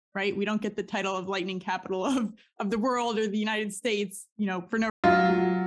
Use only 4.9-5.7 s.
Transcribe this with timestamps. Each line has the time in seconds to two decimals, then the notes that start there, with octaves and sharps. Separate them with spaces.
5.04 F#3 F4
5.29 F#3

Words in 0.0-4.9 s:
right, we don't get the title of lightning capital of, of the world or the United States, you know, for no